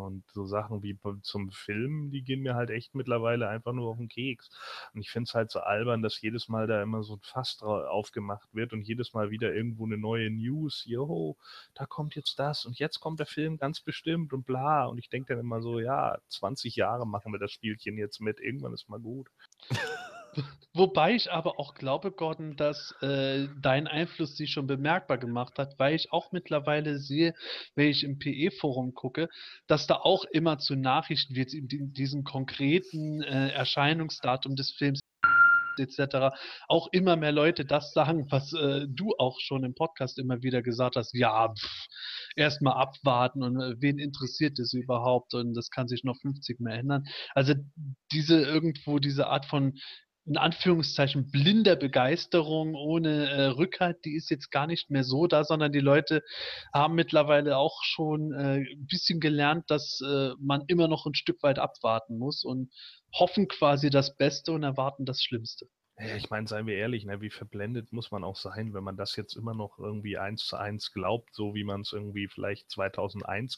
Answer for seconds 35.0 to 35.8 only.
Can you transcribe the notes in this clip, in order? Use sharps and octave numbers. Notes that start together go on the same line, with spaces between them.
F6